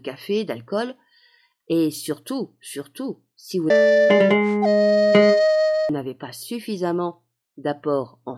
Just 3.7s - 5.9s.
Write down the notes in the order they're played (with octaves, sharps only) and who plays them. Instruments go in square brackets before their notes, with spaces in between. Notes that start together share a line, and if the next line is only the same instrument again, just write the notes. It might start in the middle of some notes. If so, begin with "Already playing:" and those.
Already playing: [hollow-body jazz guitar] A3 [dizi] D5
[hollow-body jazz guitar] G#3
G3
G#3
[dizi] G5
D#5
[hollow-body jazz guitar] G#3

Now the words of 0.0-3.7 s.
café, d'alcool, et surtout, surtout, si vous